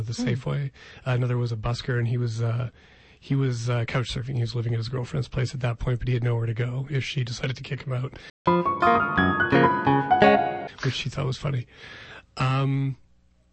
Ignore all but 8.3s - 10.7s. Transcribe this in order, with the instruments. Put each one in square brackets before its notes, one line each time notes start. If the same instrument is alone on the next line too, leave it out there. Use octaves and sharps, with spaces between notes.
[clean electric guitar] F3 [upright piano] B5
[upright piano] C#6
[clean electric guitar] F4 [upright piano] D#6
[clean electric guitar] A#3
[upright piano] D#6
F6
[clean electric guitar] F#2 [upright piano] G#6
[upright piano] F#6
[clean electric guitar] C#3 F3 A#3
[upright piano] B5
[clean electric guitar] C#3 [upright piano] G#5
[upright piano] F#5
[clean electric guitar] G#3 C#4 [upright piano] F#5
[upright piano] F5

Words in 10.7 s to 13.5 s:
which she thought was funny. Um,